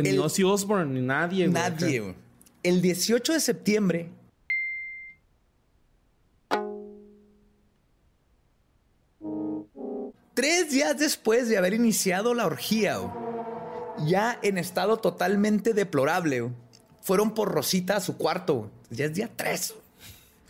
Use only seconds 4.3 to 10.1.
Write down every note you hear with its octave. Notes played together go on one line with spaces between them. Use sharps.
C7
G#3 F#4 G#4
G#2 D#3 A3 D#4
G#3 A3 B3 C#4 G4 G#4